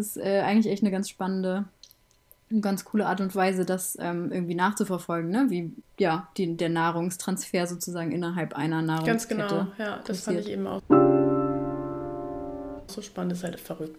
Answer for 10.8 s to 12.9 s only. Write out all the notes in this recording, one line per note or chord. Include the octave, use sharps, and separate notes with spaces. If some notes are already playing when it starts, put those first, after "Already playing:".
C#3 D4 F4 G4 E6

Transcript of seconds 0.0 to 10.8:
ist äh, eigentlich echt eine ganz spannende eine ganz coole Art und Weise, das ähm, irgendwie nachzuverfolgen, ne? wie ja, die, der Nahrungstransfer sozusagen innerhalb einer Nahrungskette. Ganz genau, ja, das passiert. fand ich eben auch